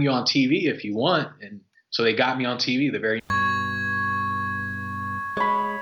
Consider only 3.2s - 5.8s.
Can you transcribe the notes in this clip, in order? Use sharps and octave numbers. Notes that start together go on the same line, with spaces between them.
G2 B2 C#6 G#6
G#3 C#5 B5